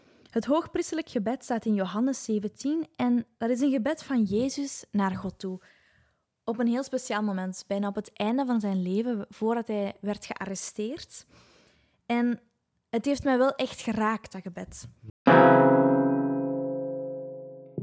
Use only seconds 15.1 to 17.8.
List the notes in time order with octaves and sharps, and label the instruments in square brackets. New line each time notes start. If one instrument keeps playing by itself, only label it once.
[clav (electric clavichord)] C#3 E3 F#3 [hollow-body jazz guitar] C4 C#4